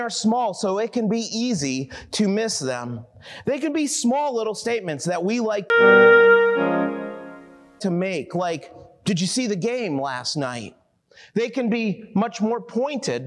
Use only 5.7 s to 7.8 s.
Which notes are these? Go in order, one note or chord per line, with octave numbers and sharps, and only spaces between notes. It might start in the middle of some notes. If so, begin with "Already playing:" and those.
Already playing: A#4
B2 G3 B3
F3 G#3 C#4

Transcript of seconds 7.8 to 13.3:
to make, like, did you see the game last night? They can be much more pointed.